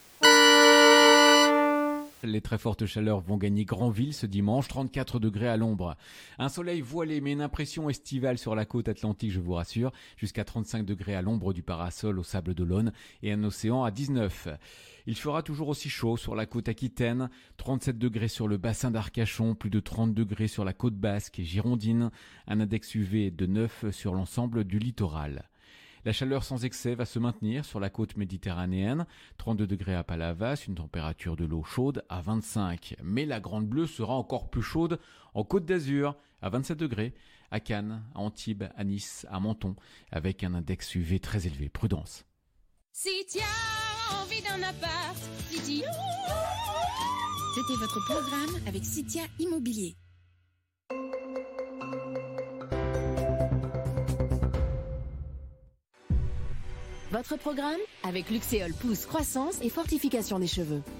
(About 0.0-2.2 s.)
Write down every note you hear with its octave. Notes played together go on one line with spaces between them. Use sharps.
D4 A#4 B5 F#6